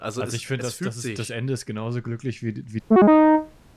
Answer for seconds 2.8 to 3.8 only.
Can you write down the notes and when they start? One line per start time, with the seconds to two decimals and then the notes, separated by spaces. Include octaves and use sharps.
2.90 A3
2.96 F#4
3.02 G#3
3.07 D#4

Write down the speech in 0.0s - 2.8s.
Also, Also es, ich finde, das, das, ist- das Ende ist genauso glücklich wie, wie